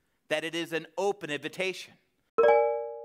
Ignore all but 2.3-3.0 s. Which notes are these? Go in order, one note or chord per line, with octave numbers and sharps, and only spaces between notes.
A#4
D5
G#5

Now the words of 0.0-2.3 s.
that it is an open invitation.